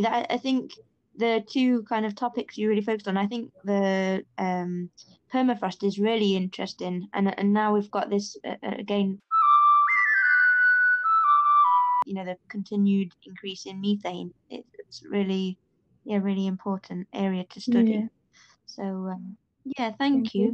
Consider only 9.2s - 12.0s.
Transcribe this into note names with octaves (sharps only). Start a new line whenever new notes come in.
E6
D6
C7
B6
A6
G6
F#6
E6
D6
D6
B5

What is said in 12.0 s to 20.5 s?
You know, the continued increase in methane. It, it's really, yeah, really important area to study. Yeah. So um, yeah, thank, thank you.